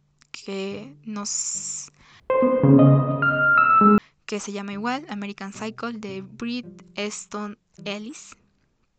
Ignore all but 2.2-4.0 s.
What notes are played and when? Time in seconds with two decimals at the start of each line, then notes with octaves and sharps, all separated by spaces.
2.30 C5
2.42 B3
2.63 C#3
2.79 D#5
3.22 F6
3.58 E6
3.81 G#3